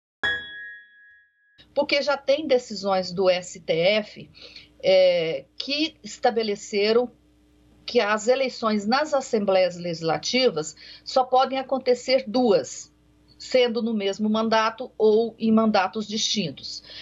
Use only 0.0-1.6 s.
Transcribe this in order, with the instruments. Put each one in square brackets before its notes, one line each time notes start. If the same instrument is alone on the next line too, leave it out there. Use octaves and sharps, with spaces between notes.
[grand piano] G#6 A#6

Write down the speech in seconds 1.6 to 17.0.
Porque já tem decisões do STF é, que estabeleceram que as eleições nas assembleias legislativas só podem acontecer duas sendo no mesmo mandato ou em mandatos distintos.